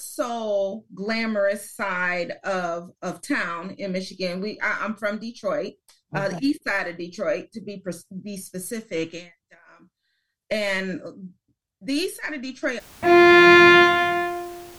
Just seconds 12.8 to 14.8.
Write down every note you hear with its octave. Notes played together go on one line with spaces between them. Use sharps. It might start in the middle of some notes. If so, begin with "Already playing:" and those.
F4